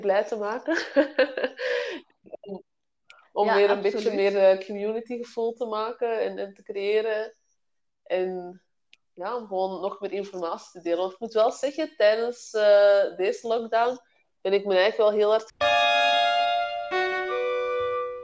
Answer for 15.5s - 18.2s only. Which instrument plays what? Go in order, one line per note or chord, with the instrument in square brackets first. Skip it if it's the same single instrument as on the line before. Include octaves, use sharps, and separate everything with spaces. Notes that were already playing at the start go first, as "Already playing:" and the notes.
[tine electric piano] D5 [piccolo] F5 [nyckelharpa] G#5 D#6
[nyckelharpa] F#4
[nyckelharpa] B4 [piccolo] D6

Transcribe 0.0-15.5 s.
blij te maken. om om Ja, weer een absoluut. beetje meer eh, community gevoel te maken en, en te creëren. En ja, om gewoon nog meer informatie te delen. Want ik moet wel zeggen, tijdens eh, deze lockdown ben ik me eigenlijk wel heel hard